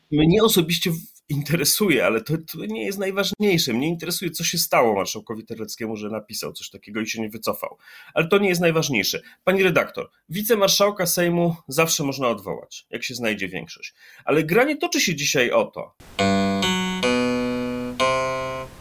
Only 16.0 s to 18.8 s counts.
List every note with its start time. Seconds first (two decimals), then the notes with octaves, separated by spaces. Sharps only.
16.19 G2
16.63 F#3
17.03 B2
18.00 C3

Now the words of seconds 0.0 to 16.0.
Mnie osobiście interesuje, ale to, to, nie jest najważniejsze. Mnie interesuje, co się stało marszałkowi Terleckiemu, że napisał coś takiego i się nie wycofał. Ale to nie jest najważniejsze. Pani redaktor, wicemarszałka Sejmu zawsze można odwołać, jak się znajdzie większość. Ale gra nie toczy się dzisiaj o to.